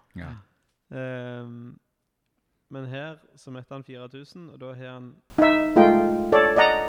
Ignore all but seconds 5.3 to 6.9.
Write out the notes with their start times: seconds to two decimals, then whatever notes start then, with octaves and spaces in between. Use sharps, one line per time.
5.38 D#4 E5
5.76 G#3 A3 F4 D#5 G5
6.32 A4 C#5 D5
6.56 D5 D#5 F#5 A#5